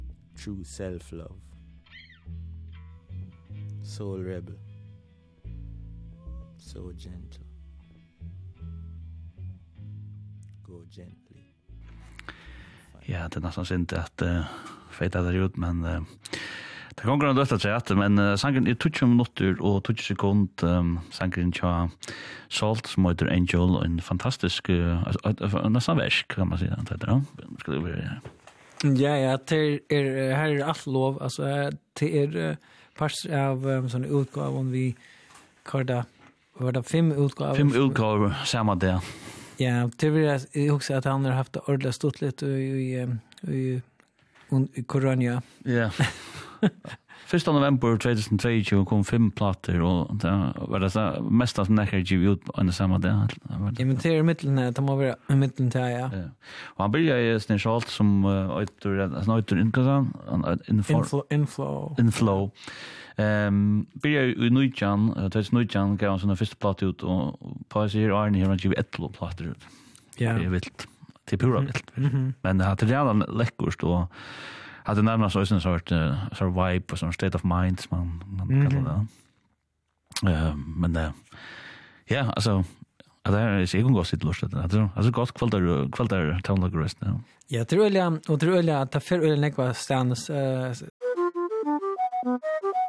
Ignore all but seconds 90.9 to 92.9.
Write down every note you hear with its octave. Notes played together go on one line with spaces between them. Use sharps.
B4
F4
F4
A4
D4
G4
F#5
F#5
B3
D#5
G4
F#5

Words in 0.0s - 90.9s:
true self-love. Soul Rebel so gentle. Go gently. Ja, det er nesten synd at uh, feita der ut, men uh, det kan grann døtta seg at, men uh, sangen er 20 minutter og 20 sekund, um, sangen tja Salt, som heter Angel, en fantastisk, uh, nesten versk, kan man si, det heter er, skal det være, Ja, ja, det er, her er alt lov, altså, det er uh, parts av um, sånne utgaven vi kallar var det fem utgaver? Fem utgaver, samma det. Ja, det vill jag också att han har haft det ordentligt stort lite i, i, i, i Korania. Ja. 1. november 2023 kom fem plattor och det var det så mesta som näkar ju ut på en samma dag. Ja men det är mitten det må vara i mitten där ja. Och han börjar ju snärt schalt som åter snöter in kan han inflow inflow inflow. Ehm börjar ju nu jan det är nu jan kan såna första platta ut och på sig är ni här med ju ett plattor ut. Ja. Det är vilt. Det är pura vilt. Men det har det redan läckert och hade närmast også en sort uh, sort vibe och sån state of mind som man man mm -hmm. kallar det. Uh, men det ja altså, at det är ju gott sitt lust. Alltså alltså gott kvällar kvällar tonlager rest nu. Ja, tror jag och tror jag att för ölen nekva stans eh